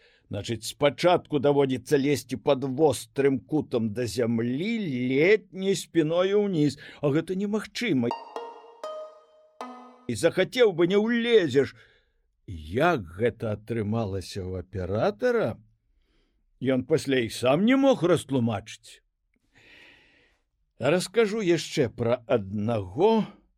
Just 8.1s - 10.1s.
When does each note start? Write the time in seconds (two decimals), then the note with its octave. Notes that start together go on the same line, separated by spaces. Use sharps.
8.11 A#5
8.36 A#4
8.83 D#5
9.61 B3